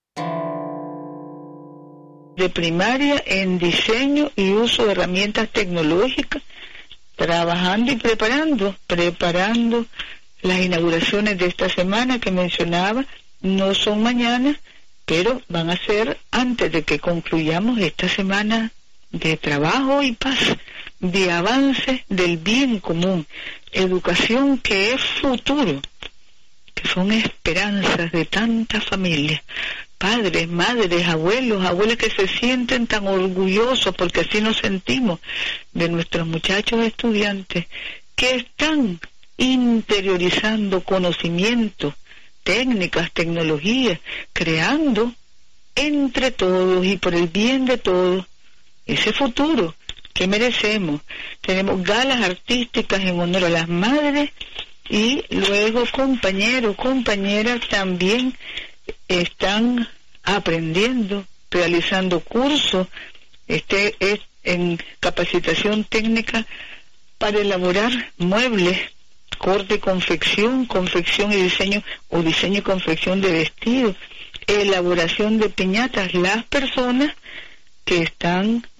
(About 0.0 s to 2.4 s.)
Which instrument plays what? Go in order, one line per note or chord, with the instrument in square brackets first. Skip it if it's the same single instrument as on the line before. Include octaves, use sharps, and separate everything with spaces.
[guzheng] D3 E3 F3